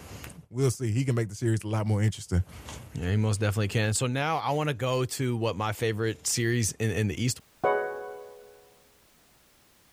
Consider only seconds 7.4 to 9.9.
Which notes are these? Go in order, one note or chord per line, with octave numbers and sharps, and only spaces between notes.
G#4 B4 C#5 D#5 F#5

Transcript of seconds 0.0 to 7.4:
we'll see. He can make the series a lot more interesting. Yeah, he most definitely can. So now I want to go to what my favorite series in, in the East